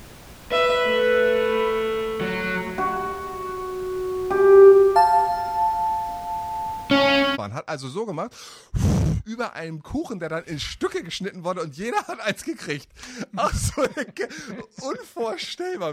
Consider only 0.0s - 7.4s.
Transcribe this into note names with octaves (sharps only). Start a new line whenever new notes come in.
B4 E5
A3
F#3
F#4
G4
F5 A5
C#4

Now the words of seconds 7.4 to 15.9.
waren, hat also so gemacht, über einem Kuchen, der dann in Stücke geschnitten wurde und jeder hat eins gekriegt. Auch so unvorstellbar